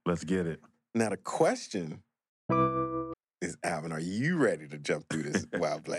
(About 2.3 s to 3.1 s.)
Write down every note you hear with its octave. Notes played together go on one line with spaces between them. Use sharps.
C2 E4 B4 D6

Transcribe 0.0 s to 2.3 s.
Let's get it. Now, the question